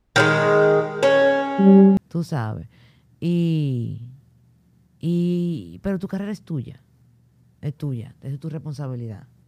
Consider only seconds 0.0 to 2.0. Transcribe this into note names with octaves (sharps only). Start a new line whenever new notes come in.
D#3 F#3 G#3
C#4
G3